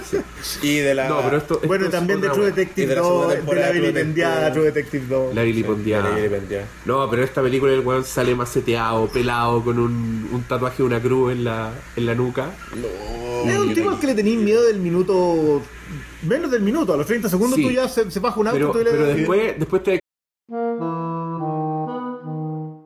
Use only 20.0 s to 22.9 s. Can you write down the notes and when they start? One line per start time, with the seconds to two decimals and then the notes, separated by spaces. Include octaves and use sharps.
20.51 A#3
20.80 E3
21.38 D#3
21.86 B3
22.23 D#3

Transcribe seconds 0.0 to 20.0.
Y de la. No, pero esto, esto Bueno, también de True Detective de la 2, segunda de la True vilipendiada Detective. True Detective 2. La vilipendiada. La. No, pero esta película el weón sale maceteado, pelado, con un, un tatuaje de una cruz en la, en la nuca. Es un tipo al que le tenéis miedo del minuto. Menos del minuto, a los 30 segundos Sí. tú ya se, se baja un auto Pero, tú le pero después, después te das